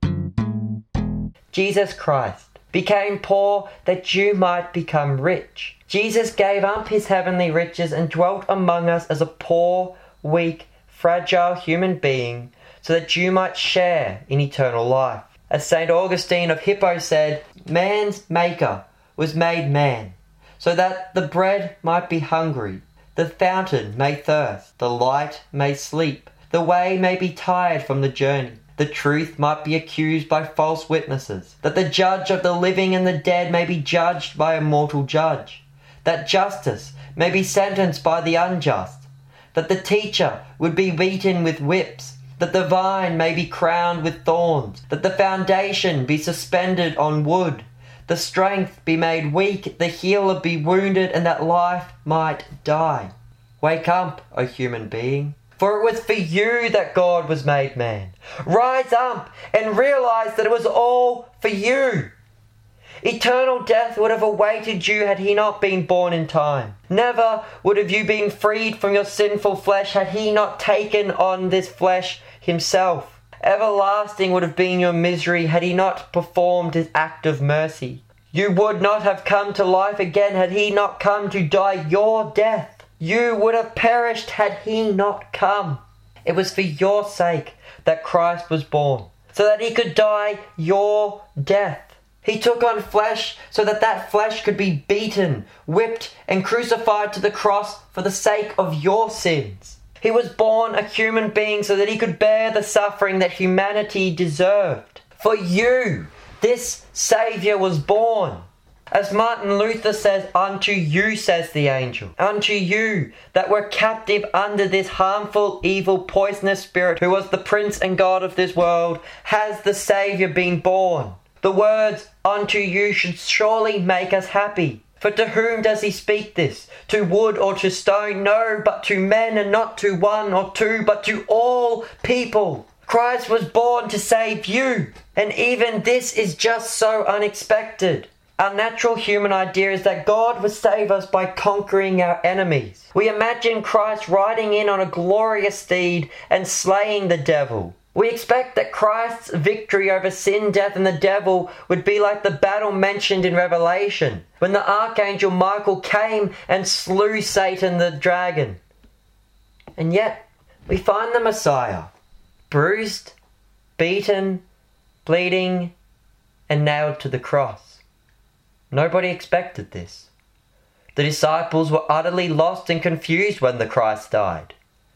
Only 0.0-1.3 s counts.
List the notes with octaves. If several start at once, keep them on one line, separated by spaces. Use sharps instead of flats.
F#2 D3 F3
A2 G#3
E1 E2 G#3